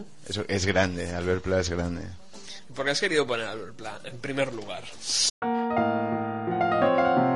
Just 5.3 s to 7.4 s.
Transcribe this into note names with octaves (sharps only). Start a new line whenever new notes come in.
A#3 F#5
D#5
A2 F5
A2
F3 F#5
F5
D#5
C4 C#5
F5
F#5
C3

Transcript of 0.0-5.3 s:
Eso es grande, Albert Pla es grande. ¿Por qué has querido poner a Albert Pla en primer lugar?